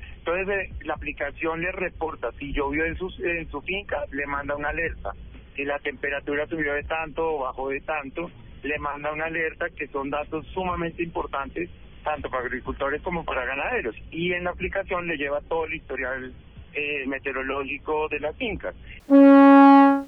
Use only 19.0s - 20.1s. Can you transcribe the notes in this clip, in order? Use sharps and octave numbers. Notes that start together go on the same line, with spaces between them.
C#4